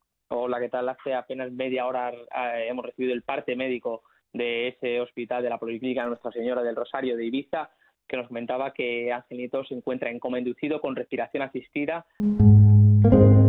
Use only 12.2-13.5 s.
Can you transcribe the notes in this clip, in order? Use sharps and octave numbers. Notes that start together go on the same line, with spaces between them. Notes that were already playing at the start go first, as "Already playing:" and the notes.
Already playing: G#3
G#2
A#3
G#2 G#3 C4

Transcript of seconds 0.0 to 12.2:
Hola, ¿qué tal? Hace apenas media hora eh, hemos recibido el parte médico de ese hospital de la Policlínica Nuestra Señora del Rosario de Ibiza, que nos comentaba que Ángel Nieto se encuentra en coma inducido con respiración asistida